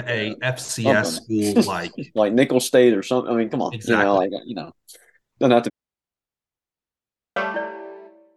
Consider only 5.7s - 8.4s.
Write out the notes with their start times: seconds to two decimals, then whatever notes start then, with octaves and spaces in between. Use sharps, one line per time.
7.36 G3 A3 C#5 F5
7.54 E4 D5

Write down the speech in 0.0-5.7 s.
like a FCS school like like Nicholls State or something. I mean, come on, exactly. you know, like you know, doesn't have to